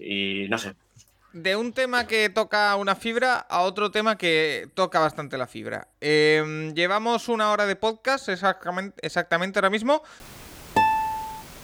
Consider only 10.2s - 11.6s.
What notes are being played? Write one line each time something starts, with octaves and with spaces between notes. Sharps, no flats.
A5